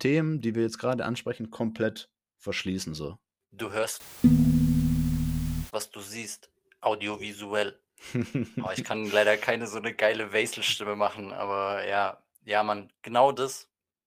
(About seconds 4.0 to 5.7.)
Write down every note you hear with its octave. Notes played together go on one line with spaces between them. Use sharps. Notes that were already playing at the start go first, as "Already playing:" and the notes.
D1 D#3 A#3 B3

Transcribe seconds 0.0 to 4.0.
Themen, die wir jetzt grade ansprechen, komplett verschließen so. Du hörst,